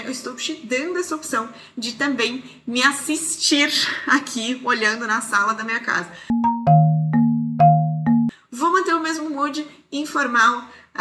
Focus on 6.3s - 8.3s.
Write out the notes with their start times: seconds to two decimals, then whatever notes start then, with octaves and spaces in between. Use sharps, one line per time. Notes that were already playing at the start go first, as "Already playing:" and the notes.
Already playing: A#3
6.44 A#5
6.67 D#3 F5
7.13 A#3
7.60 D#3 F5
8.07 A#3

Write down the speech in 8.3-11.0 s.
Vou manter o mesmo mood informal,